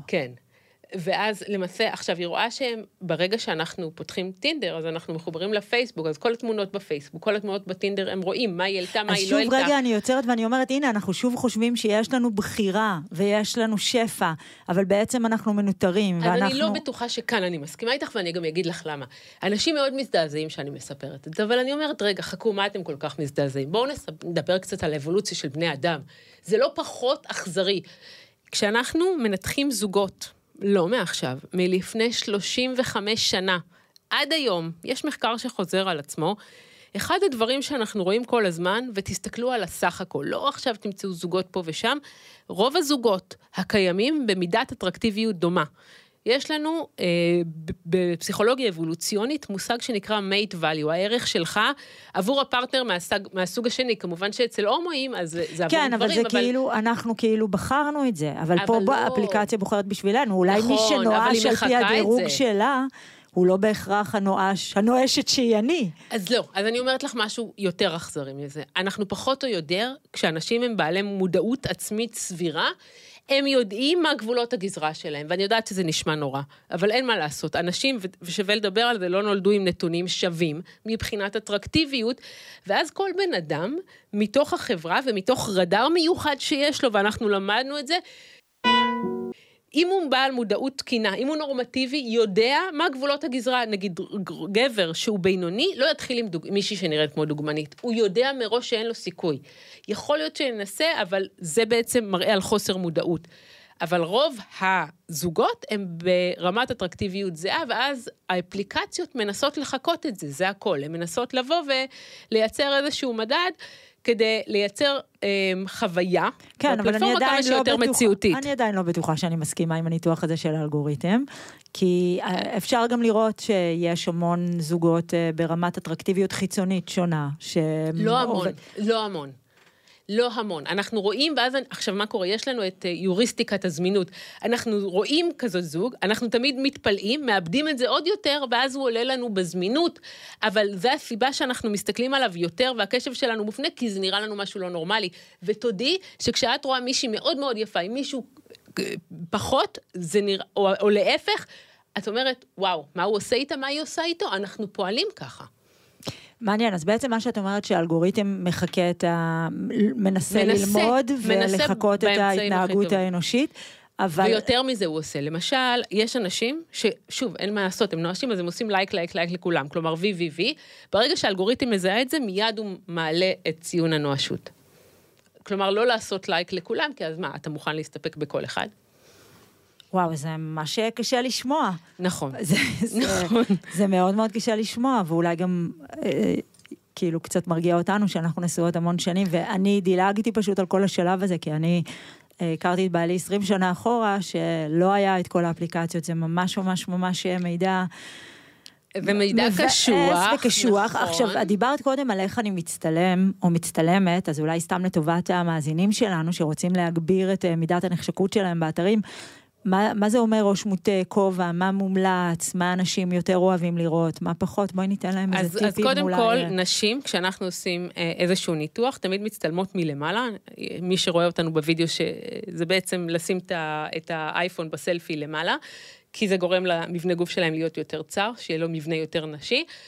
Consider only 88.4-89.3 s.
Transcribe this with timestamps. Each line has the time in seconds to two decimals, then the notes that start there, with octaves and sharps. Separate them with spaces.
88.65 A#3 B4
89.03 F#3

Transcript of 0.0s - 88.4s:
כן. ואז למעשה, עכשיו היא רואה שהם, ברגע שאנחנו פותחים טינדר, אז אנחנו מחוברים לפייסבוק, אז כל התמונות בפייסבוק, כל התמונות בטינדר, הם רואים מה היא העלתה, מה היא לא העלתה. אז שוב רגע אני יוצרת ואני אומרת, הנה, אנחנו שוב חושבים שיש לנו בחירה, ויש לנו שפע, אבל בעצם אנחנו מנותרים, ואנחנו... אבל אני לא בטוחה שכאן אני מסכימה איתך, ואני גם אגיד לך למה. אנשים מאוד מזדעזעים שאני מספרת את זה, אבל אני אומרת, רגע, חכו, מה אתם כל כך מזדעזעים? בואו נדבר קצת על אבולוציה של בני אדם. זה לא פחות אכזרי. כשאנחנו מנתחים זוגות, לא מעכשיו, מלפני 35 שנה, עד היום, יש מחקר שחוזר על עצמו, אחד הדברים שאנחנו רואים כל הזמן, ותסתכלו על הסך הכל, לא עכשיו תמצאו זוגות פה ושם, רוב הזוגות הקיימים במידת אטרקטיביות דומה. יש לנו אה, בפסיכולוגיה אבולוציונית מושג שנקרא mate value, הערך שלך עבור הפרטנר מהסג, מהסוג השני, כמובן שאצל הומואים אז זה עבור כן, גברים, אבל זה אבל... כאילו, אנחנו כאילו בחרנו את זה, אבל, אבל פה לא. האפליקציה בוחרת בשבילנו, אולי נכון, מי שנואש על פי הדירוג זה. שלה, הוא לא בהכרח הנואש, הנואשת שהיא אני. אז לא, אז אני אומרת לך משהו יותר אכזרי מזה. אנחנו פחות או יותר, כשאנשים הם בעלי מודעות עצמית סבירה, הם יודעים מה גבולות הגזרה שלהם, ואני יודעת שזה נשמע נורא, אבל אין מה לעשות. אנשים, ושווה לדבר על זה, לא נולדו עם נתונים שווים מבחינת אטרקטיביות, ואז כל בן אדם, מתוך החברה ומתוך רדאר מיוחד שיש לו, ואנחנו למדנו את זה,